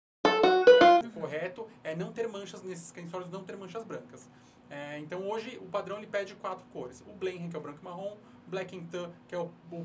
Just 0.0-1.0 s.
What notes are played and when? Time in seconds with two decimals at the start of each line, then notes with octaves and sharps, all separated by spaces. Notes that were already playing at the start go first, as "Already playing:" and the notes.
0.25 A4
0.43 F#4
0.67 B4
0.81 F4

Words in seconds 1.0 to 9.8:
Uhum. O correto é não ter manchas nesses cães sólidos, não ter manchas brancas. É, então, hoje, o padrão ele pede quatro cores. O Blenheim, que é o branco e marrom, Black and Tan, que é o, o